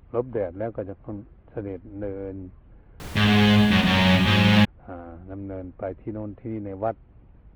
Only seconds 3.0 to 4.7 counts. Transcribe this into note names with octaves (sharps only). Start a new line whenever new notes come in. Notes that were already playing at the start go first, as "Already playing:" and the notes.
G#2
F#2
F#2
G#2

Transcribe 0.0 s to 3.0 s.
ลบแดดแล้วก็จะเสด็จเดิน